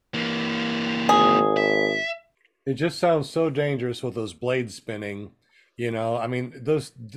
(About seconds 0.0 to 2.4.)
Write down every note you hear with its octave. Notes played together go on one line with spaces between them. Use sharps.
E3 A#3
G#1 G#4
E5